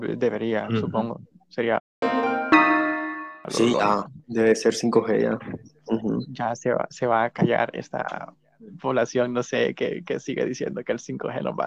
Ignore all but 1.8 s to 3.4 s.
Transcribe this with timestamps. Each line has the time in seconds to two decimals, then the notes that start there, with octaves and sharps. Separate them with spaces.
2.02 A#3 C4 D#4
2.23 G5 F6
2.52 D#4 F5 C#6 D#6 A6 B6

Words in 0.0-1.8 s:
debería, supongo. Sería